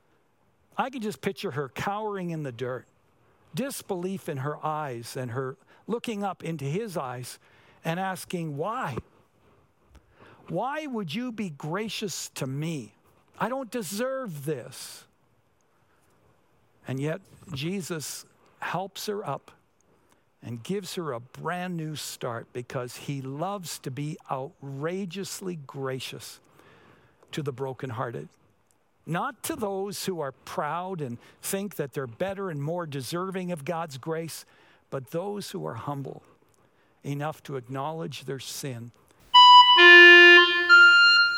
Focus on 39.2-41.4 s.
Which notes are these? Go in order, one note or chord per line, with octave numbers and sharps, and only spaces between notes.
B5
F4
F6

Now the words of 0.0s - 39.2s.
I can just picture her cowering in the dirt, disbelief in her eyes, and her looking up into his eyes and asking, Why? Why would you be gracious to me? I don't deserve this. And yet, Jesus helps her up and gives her a brand new start because he loves to be outrageously gracious to the brokenhearted. Not to those who are proud and think that they're better and more deserving of God's grace, but those who are humble enough to acknowledge their sin